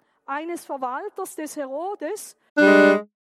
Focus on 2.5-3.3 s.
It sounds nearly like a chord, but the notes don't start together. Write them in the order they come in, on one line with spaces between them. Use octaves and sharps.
D4 G3 G#3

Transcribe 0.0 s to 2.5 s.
eines Verwalters des Herodes,